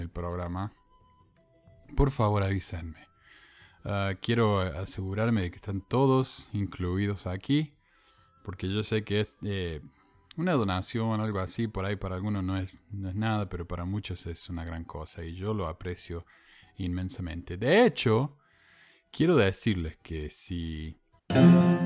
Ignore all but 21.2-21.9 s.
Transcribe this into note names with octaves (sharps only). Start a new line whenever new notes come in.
G2
C3
F3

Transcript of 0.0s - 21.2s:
el programa, por favor avísenme. Ah, quiero asegurarme de que están todos incluidos aquí, porque yo sé que eh, una donación, algo así, por ahí para algunos no es, no es nada, pero para muchos es una gran cosa y yo lo aprecio inmensamente. De hecho, quiero decirles que si